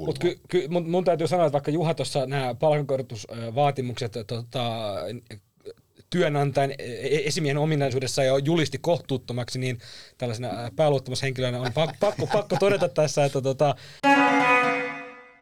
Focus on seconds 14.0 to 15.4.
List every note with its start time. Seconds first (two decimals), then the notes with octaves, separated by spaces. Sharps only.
14.03 C#4
14.15 B3
14.27 A#3
14.40 B3
14.63 A#3